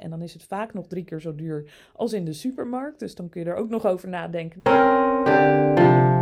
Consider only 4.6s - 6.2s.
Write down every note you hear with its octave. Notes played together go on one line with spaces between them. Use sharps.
C4 C#4 A#4
D3 G4
C3 F3